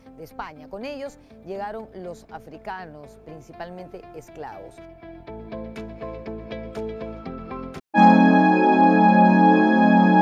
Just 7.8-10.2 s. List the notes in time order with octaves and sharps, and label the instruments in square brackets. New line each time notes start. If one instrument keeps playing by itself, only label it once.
[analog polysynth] F#3 A3 C4 D#4 G#5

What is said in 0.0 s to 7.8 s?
de España. Con ellos llegaron los africanos, principalmente esclavos.